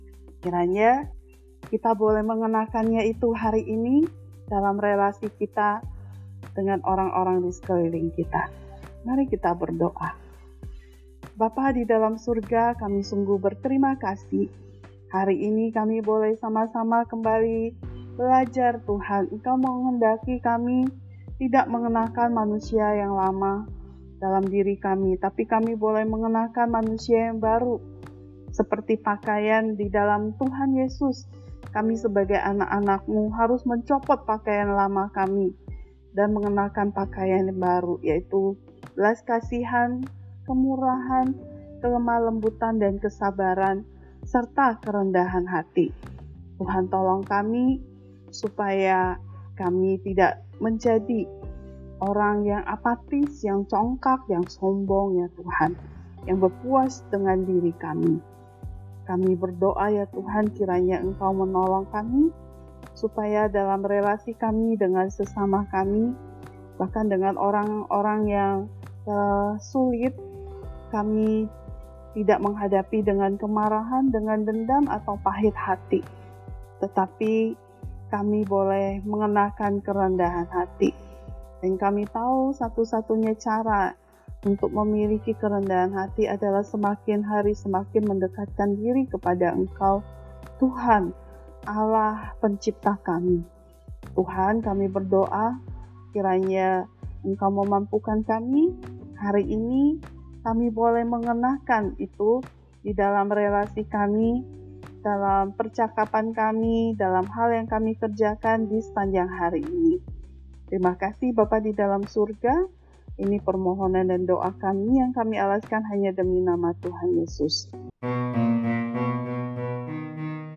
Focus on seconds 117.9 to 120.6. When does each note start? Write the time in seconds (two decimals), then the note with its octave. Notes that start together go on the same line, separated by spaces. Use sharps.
118.03 B2
118.34 A#2
118.64 A#2
118.95 B2
119.25 B2
119.56 B2
119.87 D#3
120.17 D#3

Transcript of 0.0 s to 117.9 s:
Kiranya kita boleh mengenakannya itu hari ini dalam relasi kita dengan orang-orang di sekeliling kita. Mari kita berdoa. Bapa di dalam surga, kami sungguh berterima kasih. Hari ini kami boleh sama-sama kembali belajar Tuhan. Engkau menghendaki kami tidak mengenakan manusia yang lama, dalam diri kami, tapi kami boleh mengenakan manusia yang baru, seperti pakaian di dalam Tuhan Yesus. Kami sebagai anak-anakmu harus mencopot pakaian lama kami dan mengenakan pakaian yang baru, yaitu belas kasihan, kemurahan, kelemah lembutan dan kesabaran, serta kerendahan hati. Tuhan tolong kami supaya kami tidak menjadi orang yang apatis, yang congkak, yang sombong ya Tuhan, yang berpuas dengan diri kami. Kami berdoa ya Tuhan kiranya Engkau menolong kami supaya dalam relasi kami dengan sesama kami, bahkan dengan orang-orang yang uh, sulit, kami tidak menghadapi dengan kemarahan, dengan dendam atau pahit hati. Tetapi kami boleh mengenakan kerendahan hati dan kami tahu satu-satunya cara untuk memiliki kerendahan hati adalah semakin hari semakin mendekatkan diri kepada Engkau, Tuhan, Allah pencipta kami. Tuhan, kami berdoa kiranya Engkau memampukan kami hari ini kami boleh mengenakan itu di dalam relasi kami, dalam percakapan kami, dalam hal yang kami kerjakan di sepanjang hari ini. Terima kasih Bapak di dalam surga. Ini permohonan dan doa kami yang kami alaskan hanya demi nama Tuhan Yesus.